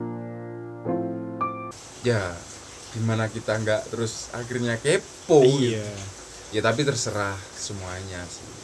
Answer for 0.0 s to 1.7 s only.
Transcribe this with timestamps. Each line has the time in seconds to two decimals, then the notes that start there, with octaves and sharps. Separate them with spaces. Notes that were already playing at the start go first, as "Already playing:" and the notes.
Already playing: A#2 F3 A#3 D4
0.85 A2 F3 C4 F4
1.41 D6